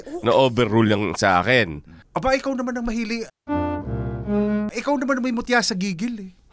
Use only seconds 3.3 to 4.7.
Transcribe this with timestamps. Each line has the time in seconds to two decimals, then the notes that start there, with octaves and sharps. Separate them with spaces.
3.49 F2 D4
3.82 C2 A#2
4.27 G#3